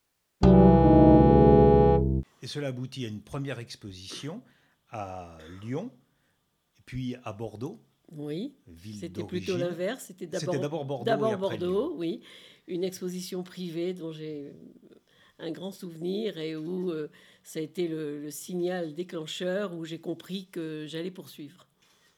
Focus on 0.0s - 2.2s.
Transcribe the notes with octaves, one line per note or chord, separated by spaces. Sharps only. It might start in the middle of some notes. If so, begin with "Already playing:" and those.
C2 E3 F#3 G3
D2 D#4
G#4